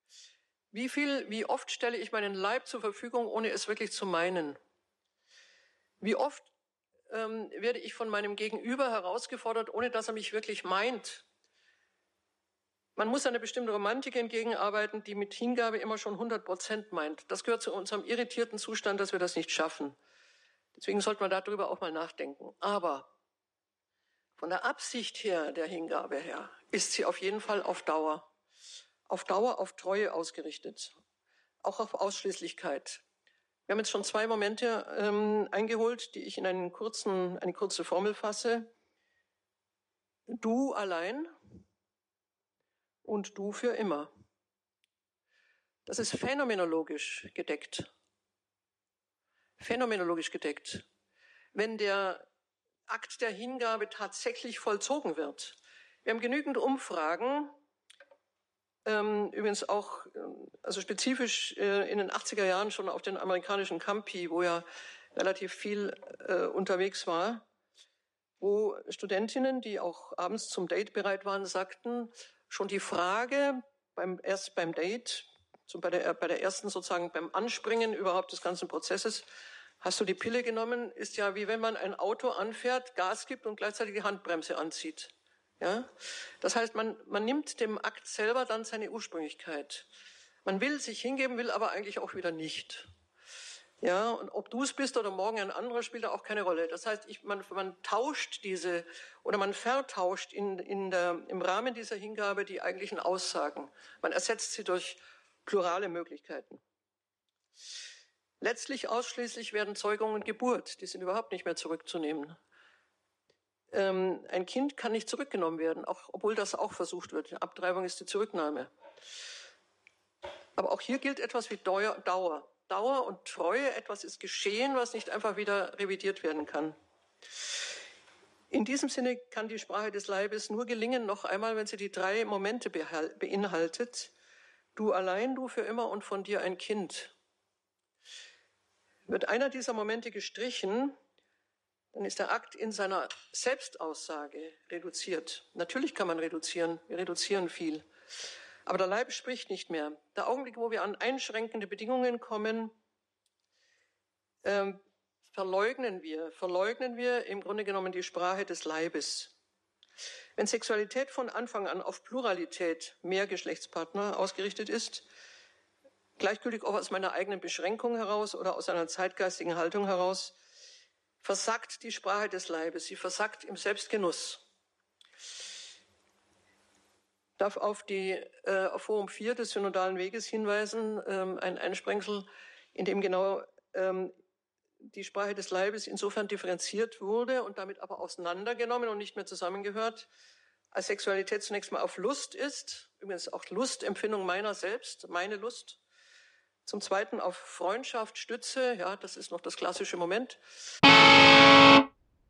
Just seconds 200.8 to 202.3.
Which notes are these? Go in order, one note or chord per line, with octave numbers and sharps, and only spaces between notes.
C#4 A4